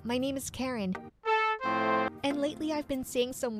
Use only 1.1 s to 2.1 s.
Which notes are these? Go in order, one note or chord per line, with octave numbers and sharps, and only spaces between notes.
A4
A2 F3 A3 C4 C5